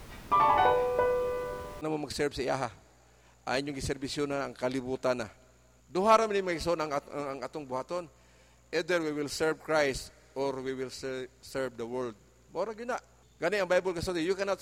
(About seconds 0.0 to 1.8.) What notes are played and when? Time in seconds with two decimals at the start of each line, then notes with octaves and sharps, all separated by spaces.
0.32 B5 D6
0.40 A5 C#6
0.49 G#5 B5
0.56 F#5 A5
0.65 B4
0.99 B4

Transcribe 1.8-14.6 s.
na mo mag-serve sa iyaha. Ayon yung giserbisyo na ang kalibutan na. Duhara man ni ang, ang, ang atong buhaton. Either we will serve Christ or we will serve the world. Mora gina. Gani ang Bible kasulti, you cannot